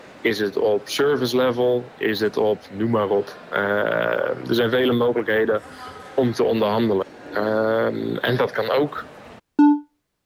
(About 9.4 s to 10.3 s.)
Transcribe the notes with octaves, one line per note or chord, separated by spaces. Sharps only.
D4